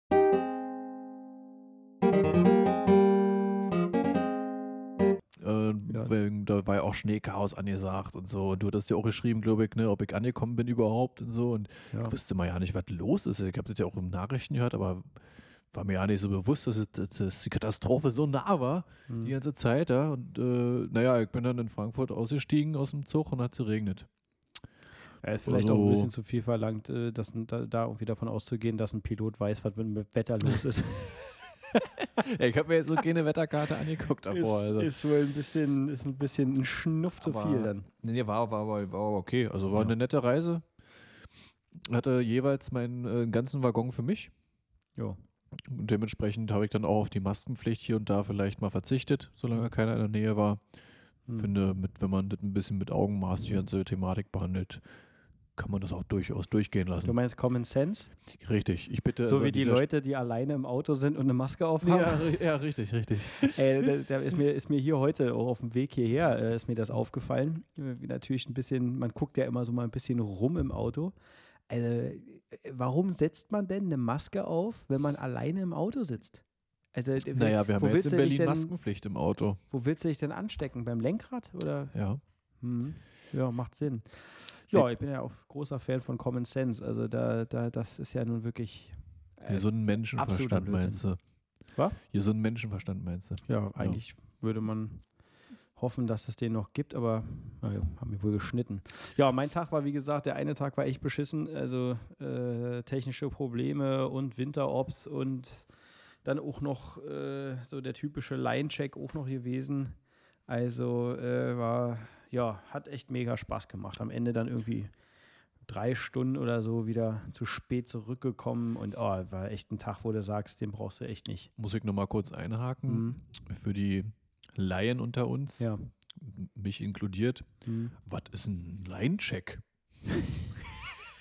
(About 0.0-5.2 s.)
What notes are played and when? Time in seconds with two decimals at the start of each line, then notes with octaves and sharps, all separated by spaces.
0.11 D#4 G4
0.32 G#3 C4
2.02 G3 A#3
2.12 D#3 G3
2.24 D#3 G3
2.34 F3 G#3
2.44 G3 A#3
2.66 G#3 C4
2.87 G3 A#3
3.72 F3 G#3
3.93 A#3 C#4
4.04 A#3 C#4
4.14 G#3 C4
4.99 G3 A#3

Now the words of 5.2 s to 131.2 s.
Ja. Äh, wegen, da war ja auch Schneechaos angesagt und so. Und du hattest ja auch geschrieben, glaube ich, ne, ob ich angekommen bin überhaupt und so. Und ich wusste mal ja nicht, was los ist. Ich habe das ja auch in Nachrichten gehört, aber war mir ja nicht so bewusst, dass, es, dass, dass die Katastrophe so nah war Hm. die ganze Zeit. Ja. Und äh, naja, ich bin dann in Frankfurt ausgestiegen aus dem Zug und hat geregnet. Ja, ist vielleicht Also- auch ein bisschen zu viel verlangt, äh, dass, da, da irgendwie davon auszugehen, dass ein Pilot weiß, was mit dem Wetter los ist. Ja, ich habe mir jetzt so keine Wetterkarte angeguckt davor. ist, also. ist wohl ein bisschen, ist ein bisschen ein Schnuff zu viel dann. Nee, war, war, war, war okay. Also war Ja. eine nette Reise. Hatte jeweils meinen äh, ganzen Waggon für mich. Ja. Und dementsprechend habe ich dann auch auf die Maskenpflicht hier und da vielleicht mal verzichtet, solange keiner in der Nähe war. Hm. Finde, mit, wenn man das ein bisschen mit Augenmaß die ganze Thematik behandelt, kann man das auch durchaus durchgehen Du lassen. meinst Common Sense? Richtig. Ich bitte. so also wie die Leute, die alleine im Auto sind und eine Maske aufhaben? Ja, ja, richtig, richtig. Ey, da, da ist, mir, ist mir hier heute, auch auf dem Weg hierher, äh, ist mir das aufgefallen. Äh, Natürlich ein bisschen, man guckt ja immer so mal ein bisschen rum im Auto. Also, äh, warum setzt man denn eine Maske auf, wenn man alleine im Auto sitzt? Also, Naja, wir haben jetzt in du Berlin denn- Maskenpflicht im Auto. Wo willst du dich denn anstecken? Beim Lenkrad? Oder? Ja. Hm. Ja, macht Sinn. Ja, ich bin ja auch großer Fan von Common Sense. Also da, da, das ist ja nun wirklich. äh, Gesunden Menschenverstand meinst du? Was? Gesunden Menschenverstand meinst du? ja, eigentlich würde man hoffen, dass es den noch gibt, aber naja, haben wir wohl geschnitten. Ja, mein Tag war, wie gesagt, der eine Tag war echt beschissen. Also äh, technische Probleme und Winterops und dann auch noch äh, so der typische Line-Check auch noch gewesen. Also äh, war, ja, hat echt mega Spaß gemacht. Am Ende dann irgendwie drei Stunden oder so wieder zu spät zurückgekommen und oh, war echt ein Tag, wo du sagst, den brauchst du echt nicht. Muss ich nochmal kurz einhaken mhm. für die Laien unter uns, ja. mich inkludiert. Mhm. Was ist ein Line-Check?